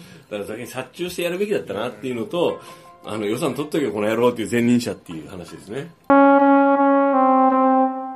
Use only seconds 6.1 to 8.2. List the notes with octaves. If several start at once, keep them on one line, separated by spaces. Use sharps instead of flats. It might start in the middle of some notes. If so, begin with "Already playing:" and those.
Already playing: C#4
C#4
C#4
C4
C4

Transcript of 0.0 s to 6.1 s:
ら先に殺虫してやるべきだったなっていうのと、あの予算取っとけよ、この野郎っていう前任者っていう話ですね。